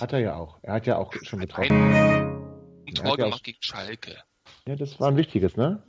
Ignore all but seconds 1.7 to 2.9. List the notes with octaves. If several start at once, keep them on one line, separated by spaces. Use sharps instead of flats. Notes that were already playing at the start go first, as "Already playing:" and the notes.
Already playing: F2 C#3 G#3 D#4
D#5